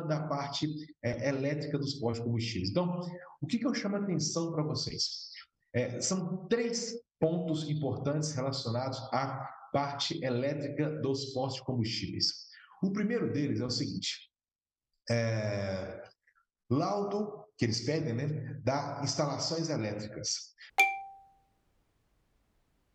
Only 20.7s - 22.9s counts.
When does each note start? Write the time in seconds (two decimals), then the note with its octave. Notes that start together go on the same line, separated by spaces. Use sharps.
20.78 G5 D7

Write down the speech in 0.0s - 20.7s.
da parte é, elétrica dos postos de combustíveis. Então, o que, que eu chamo a atenção para vocês? É, são três pontos importantes relacionados à parte elétrica dos postos de combustíveis. O primeiro deles é o seguinte: é, laudo que eles pedem, né, da instalações elétricas.